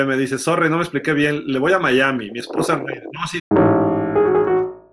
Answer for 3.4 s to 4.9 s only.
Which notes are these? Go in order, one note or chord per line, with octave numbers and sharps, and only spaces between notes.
A1 G#2
G#4
F#4
G#4
F#4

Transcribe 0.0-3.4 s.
me dice, sorry, no me expliqué bien, le voy a Miami, mi esposa No, sí,